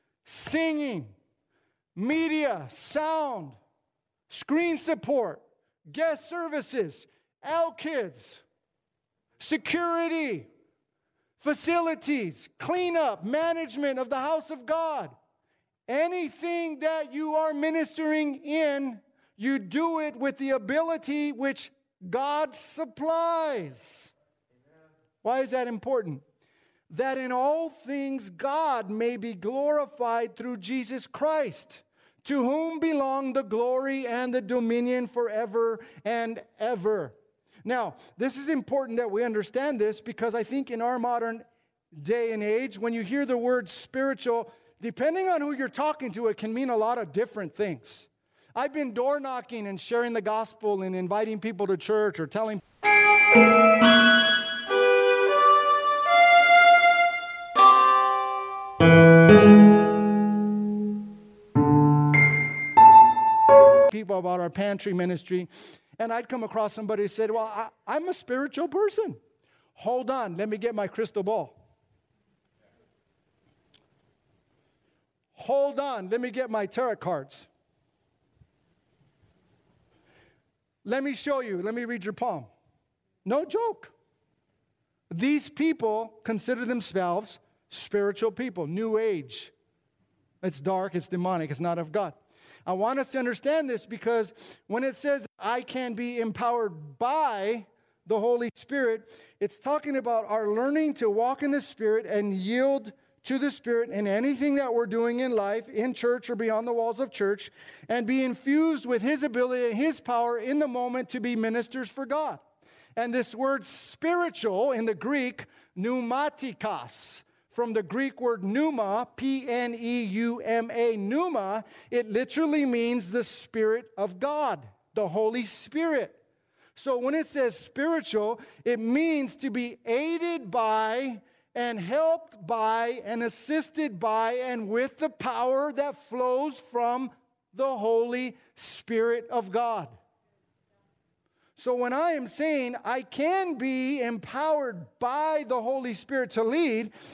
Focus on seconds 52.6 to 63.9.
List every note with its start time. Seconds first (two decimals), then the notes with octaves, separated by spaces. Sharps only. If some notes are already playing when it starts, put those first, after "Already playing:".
52.84 G#4 C7 D7
53.32 A3 A#4 B4 E5
53.81 A#3 C#6 F#6 G#6
54.68 G4 B4
55.29 D5
56.08 F5
57.55 G4 C5 D5
58.80 E3
59.29 G#3
61.55 D3
62.14 C7
62.77 A5
63.49 C#5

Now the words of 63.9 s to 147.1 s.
people about our pantry ministry. And I'd come across somebody who said, Well, I, I'm a spiritual person. Hold on, let me get my crystal ball. Hold on, let me get my tarot cards. Let me show you, let me read your palm. No joke. These people consider themselves spiritual people, new age. It's dark, it's demonic, it's not of God. I want us to understand this because when it says, I can be empowered by the Holy Spirit, it's talking about our learning to walk in the Spirit and yield to the Spirit in anything that we're doing in life, in church or beyond the walls of church, and be infused with His ability and His power in the moment to be ministers for God. And this word spiritual in the Greek, pneumatikos, from the Greek word pneuma, P N E U M A, pneuma, it literally means the Spirit of God, the Holy Spirit. So when it says spiritual, it means to be aided by and helped by and assisted by and with the power that flows from the Holy Spirit of God. So when I am saying I can be empowered by the Holy Spirit to lead,